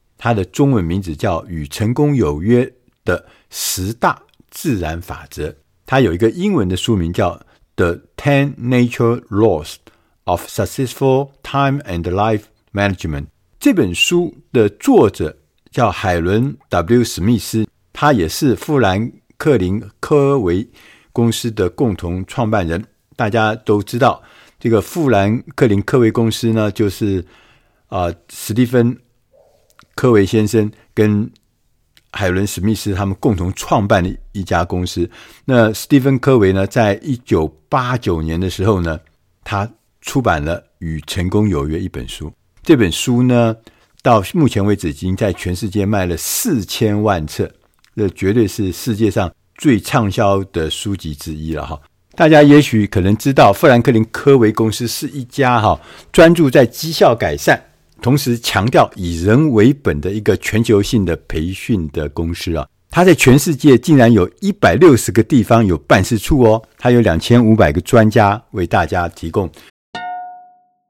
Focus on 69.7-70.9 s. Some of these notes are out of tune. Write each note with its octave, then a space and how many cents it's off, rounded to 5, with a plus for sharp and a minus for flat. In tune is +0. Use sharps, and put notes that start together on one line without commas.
F#5 -40 A#5 -25